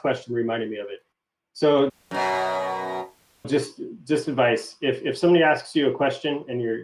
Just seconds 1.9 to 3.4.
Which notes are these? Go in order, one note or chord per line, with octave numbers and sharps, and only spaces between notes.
F#2 B2